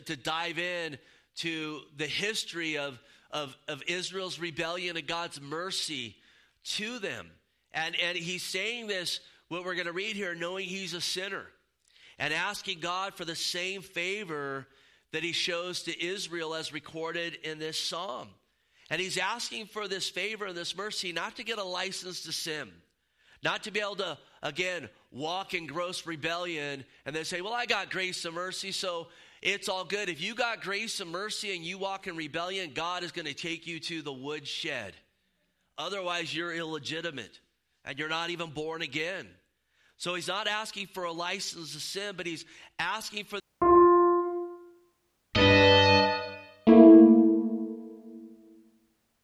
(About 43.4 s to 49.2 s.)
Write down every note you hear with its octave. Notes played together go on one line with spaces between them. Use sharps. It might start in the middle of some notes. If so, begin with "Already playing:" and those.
F4
G2 D4 B4 D#5 A5
A3 A#3 E4